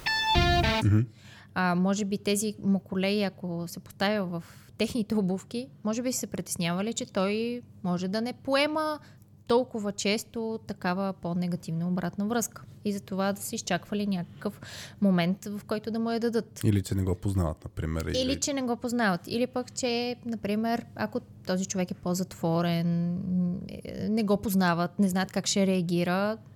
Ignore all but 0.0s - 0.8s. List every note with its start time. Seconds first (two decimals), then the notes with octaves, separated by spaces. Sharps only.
0.07 A5
0.35 E1 C#2 F#2 F4
0.64 A3